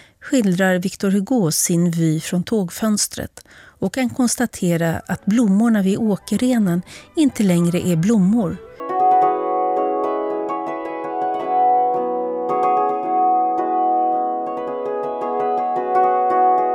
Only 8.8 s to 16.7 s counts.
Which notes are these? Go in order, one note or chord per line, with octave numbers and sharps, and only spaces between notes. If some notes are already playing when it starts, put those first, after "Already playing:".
Already playing: C#4 E4 B4 C#5 E5
F#4
G#4
B4
F#3 C#4 E4 G#4 C#5
G#3 C#4 E4 G#4 C#5
B4 E5
F#3 E4 G#4
G#4 C#5
B4 E5
G#3 E4 E5 G#5
C#5 F#5
C#5 F#5
F#5
F#3 C#4 E4 B4 E5
F#3 B3 E4
F#3 C#4 E4 G#4 C#5
G#4 C#5
G#4
G#4
F#3 B3 E4
G#3 B3 E4 F#4 B4
G#3 C#4 E4
C#5
B4
G#3 C#4 E4 G#4
G#4
B4 E5
G#3 B3 E4 G#4 C#5
B4 E5
G#4 C#5
F#3 C#4 E4 F#4 B4
F#4
G#4
G#3 B3 E4 F#4
G#4